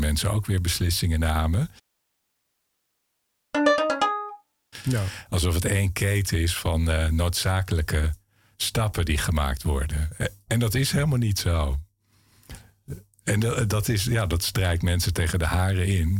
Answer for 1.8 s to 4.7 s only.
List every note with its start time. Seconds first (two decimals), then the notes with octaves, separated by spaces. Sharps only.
3.54 D4
3.66 D5
3.78 D#4
3.90 C#4
4.01 G#4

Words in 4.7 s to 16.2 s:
Ja. Alsof het één keten is van uh, noodzakelijke stappen die gemaakt worden. En dat is helemaal niet zo. En dat, is, ja, dat strijkt mensen tegen de haren in.